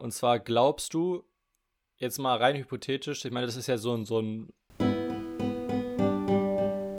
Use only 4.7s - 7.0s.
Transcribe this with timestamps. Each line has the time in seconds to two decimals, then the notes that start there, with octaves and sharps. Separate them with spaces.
4.80 B3 E4
5.10 B3
5.39 B3
5.69 B3
5.99 G3 D4
6.28 G3
6.58 G3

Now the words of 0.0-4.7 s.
Und zwar glaubst du, jetzt mal rein hypothetisch, ich meine, das ist ja so ein, so ein